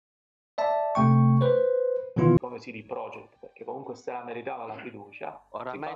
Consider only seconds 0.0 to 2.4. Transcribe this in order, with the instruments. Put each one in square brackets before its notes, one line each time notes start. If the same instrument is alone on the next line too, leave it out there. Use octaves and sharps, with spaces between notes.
[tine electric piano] D5 E5 A5
C3 A3 G5 C#6
B4 C5
B2 D#3 E3 B3 E4 F4